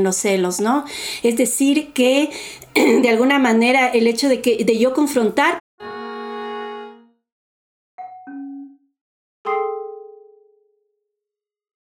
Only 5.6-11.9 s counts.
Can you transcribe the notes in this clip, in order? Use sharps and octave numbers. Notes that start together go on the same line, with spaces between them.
A#3 F#4 G#4
F#5
C#4
G#4 A4 G5 C6 D#6 C7